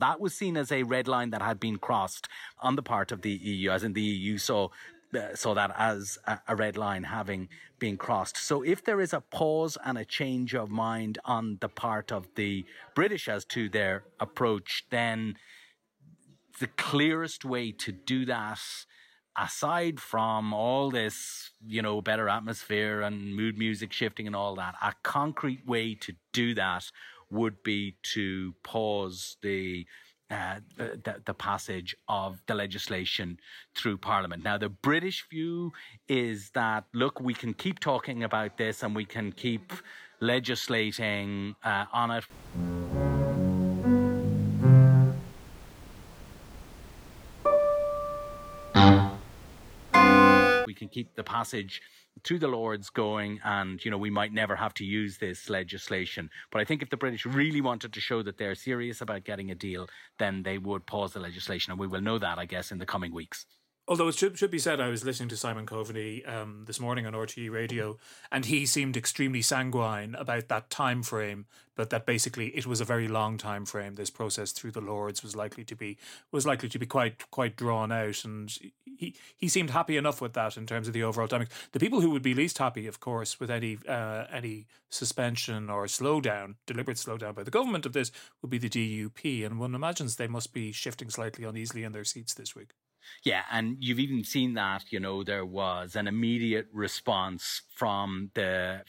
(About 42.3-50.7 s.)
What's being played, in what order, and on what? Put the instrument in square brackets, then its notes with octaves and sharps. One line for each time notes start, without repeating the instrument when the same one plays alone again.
[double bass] F2
D2 C#3
F#2
G1 B3
G#1
C3 F3
[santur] D5
[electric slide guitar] G2
[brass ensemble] G2 C4 [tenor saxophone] B3 [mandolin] F4 C6